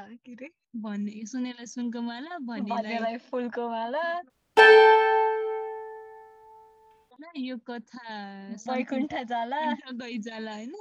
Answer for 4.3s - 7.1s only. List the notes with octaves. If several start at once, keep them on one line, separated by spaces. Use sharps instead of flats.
A4 G5 A5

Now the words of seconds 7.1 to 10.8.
यो कथा वैकुण्ठ जाला। गइजाला होइन?